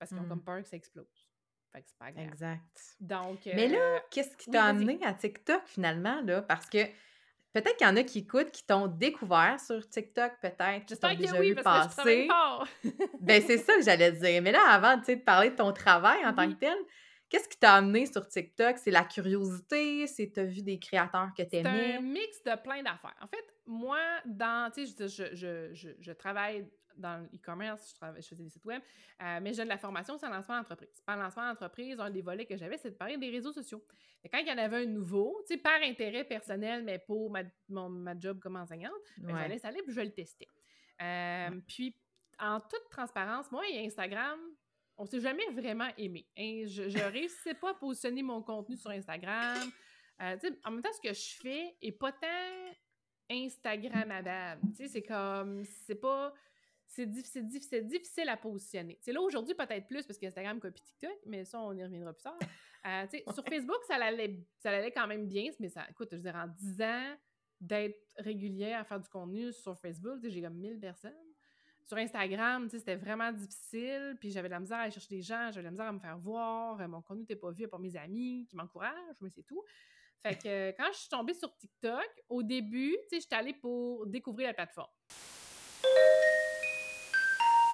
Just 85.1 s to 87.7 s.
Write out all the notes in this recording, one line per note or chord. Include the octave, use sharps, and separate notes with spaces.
C5
D#5
A#6
D#7
G6
A#5